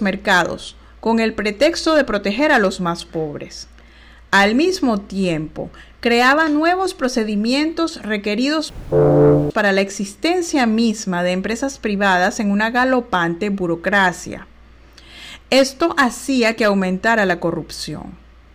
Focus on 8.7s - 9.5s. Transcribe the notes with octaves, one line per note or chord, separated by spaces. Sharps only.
F2 D3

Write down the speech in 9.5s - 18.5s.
para la existencia misma de empresas privadas en una galopante burocracia. Esto hacía que aumentara la corrupción.